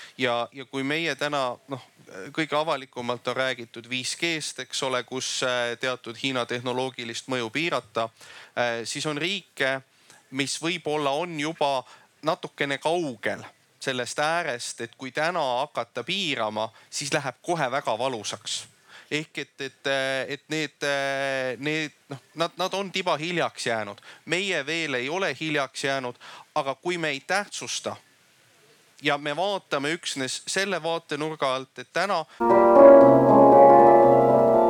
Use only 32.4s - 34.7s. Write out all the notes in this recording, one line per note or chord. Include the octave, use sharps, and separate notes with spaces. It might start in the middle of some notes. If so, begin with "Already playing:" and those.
Already playing: A#3 F4 A#4
G3 G4
C#4 E4
C3
F3 G#3 C#4
C#3 G4
F4
G3 A#3
E5
F5
C3 E5
F5
E5
G3 A#3 F5
E5
F5
F3